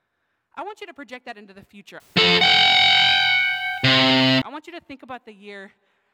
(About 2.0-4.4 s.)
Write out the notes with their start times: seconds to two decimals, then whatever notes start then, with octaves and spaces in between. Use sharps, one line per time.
2.17 F3 A4
2.41 F#5 G5
3.84 C3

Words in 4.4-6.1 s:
I want you to think about the year